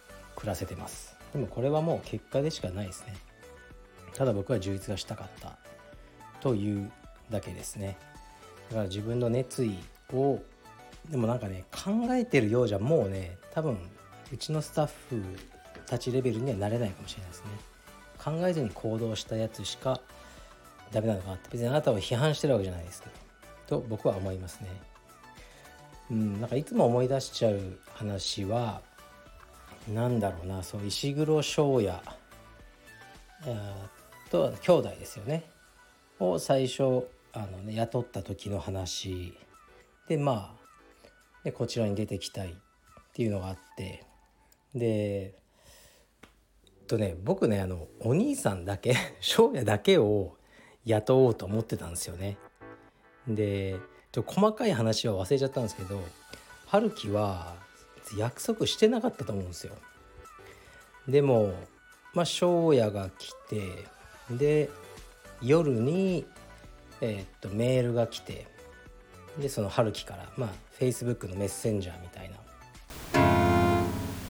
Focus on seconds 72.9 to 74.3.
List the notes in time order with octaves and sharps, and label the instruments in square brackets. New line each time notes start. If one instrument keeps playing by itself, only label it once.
[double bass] F2 G#2 [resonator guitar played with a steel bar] C#3 G#3 A3 [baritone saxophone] F4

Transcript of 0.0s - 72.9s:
暮らせてます。でもこれはもう結果でしかないですね。ただ僕は充実がしたかった。というだけですね。だから自分の熱意をでもなんかね考えてるようじゃもうね多分うちのスタッフたちレベルにはなれないかもしれないですね。考えずに行動したやつしかダメなのかなって。別にあなたを批判してるわけじゃないですけど。と僕は思いますね。うんなんかいつも思い出しちゃう話は何だろうなそう石黒翔也と兄弟ですよね。を最初あの、ね、雇った時の話。でまあでこちらに出てきたいっていうのがあってでとね僕ねあのお兄さんだけ 翔也だけを雇おうと思ってたんですよね。でちょ細かい話は忘れちゃったんですけど春樹は約束してなかったと思うんですよ。でもまあ翔也が来てで夜にえー、っとメールが来て でその春樹からまあ Facebook のメッセンジャーみたいな